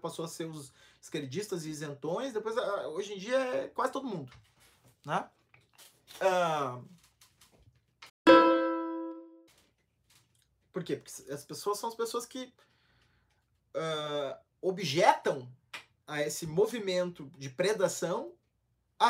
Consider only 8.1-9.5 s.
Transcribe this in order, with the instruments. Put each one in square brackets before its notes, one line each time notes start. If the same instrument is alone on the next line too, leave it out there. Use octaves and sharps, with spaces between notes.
[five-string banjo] E4 C5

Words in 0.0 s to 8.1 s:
passou a ser os esquerdistas e isentões, depois uh, hoje em dia é quase todo mundo, né? Uh,